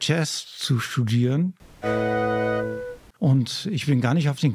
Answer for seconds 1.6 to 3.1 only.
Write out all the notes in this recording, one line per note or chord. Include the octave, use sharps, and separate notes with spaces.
A2 B4 D#5 F#5